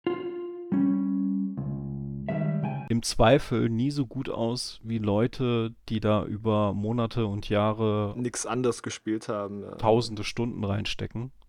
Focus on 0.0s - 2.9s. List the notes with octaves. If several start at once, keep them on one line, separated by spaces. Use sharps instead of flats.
F4
G3 C#4
C#2
D#3 G3 G#3 E5
C#3 G5 G#5